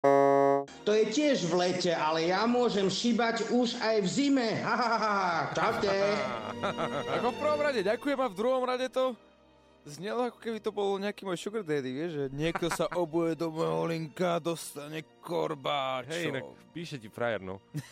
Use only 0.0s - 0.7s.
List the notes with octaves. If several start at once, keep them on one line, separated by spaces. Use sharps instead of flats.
C#3